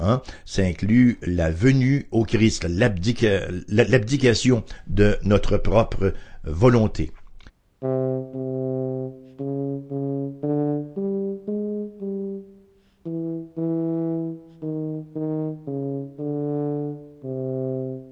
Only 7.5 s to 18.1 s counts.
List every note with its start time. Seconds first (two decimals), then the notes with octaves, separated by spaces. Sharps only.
7.82 C3
8.34 C3
9.39 C#3
9.90 C#3
10.43 D3
10.96 G3
11.48 G#3
12.01 G3
13.05 E3
13.58 E3
14.62 D#3
15.15 D#3
15.67 C#3
16.19 D3
17.24 C3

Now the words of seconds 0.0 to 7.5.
hein? ça inclut la venue au Christ, l'abdication de notre propre volonté.